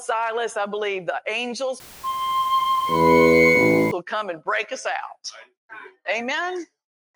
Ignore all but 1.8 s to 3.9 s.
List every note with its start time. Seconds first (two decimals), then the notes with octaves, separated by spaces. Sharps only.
2.04 C6
2.89 E2 B4 C7 C#7
3.55 A1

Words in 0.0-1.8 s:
Silas, I believe the angels